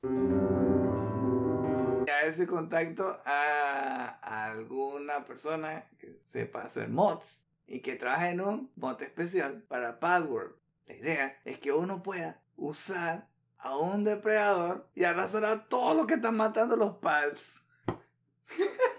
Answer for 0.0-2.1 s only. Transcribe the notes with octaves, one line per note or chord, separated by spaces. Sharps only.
C3
F#2
G2
B2
C3
D#3
G2
A2
C3
B2
D#3
D#3
C3
B2
C3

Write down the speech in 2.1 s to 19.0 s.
a ver si contacto a alguna persona que sepa hacer mods y que trabaje en un mod especial para Padworld. La idea es que uno pueda usar a un depredador y arrasar a todos los que están matando los pals.